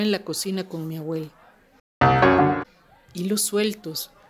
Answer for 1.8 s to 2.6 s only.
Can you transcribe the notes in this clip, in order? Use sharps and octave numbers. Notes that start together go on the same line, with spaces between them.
C2
F#2 C#5
D3